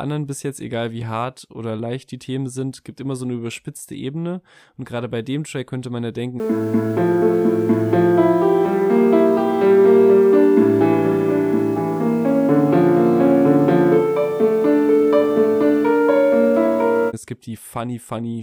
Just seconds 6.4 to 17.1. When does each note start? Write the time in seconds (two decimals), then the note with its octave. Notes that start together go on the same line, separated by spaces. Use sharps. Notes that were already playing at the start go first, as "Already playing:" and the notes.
Already playing: A3
6.49 A2
6.74 A2
6.97 F3
7.21 A3
7.45 A2
7.69 A2
7.93 F3
8.17 E4
8.42 G4
8.65 G3
8.90 A#3
9.12 E4
9.37 G4
9.61 G3
9.85 A#3
10.09 G3
10.33 D4
10.57 A2
10.81 E3
11.05 G3
11.28 D4
11.53 A2
11.76 E3
12.00 A#3
12.25 C#4
12.49 D3
12.72 F3
12.96 A#3
13.20 C#4
13.45 D3
13.68 F3
13.92 A4
14.16 D5
14.40 A3
14.64 D4
14.89 A4
15.13 D5
15.36 A3
15.61 D4
15.84 A#4
16.08 C#5
16.32 A#3
16.56 E4
16.80 A#4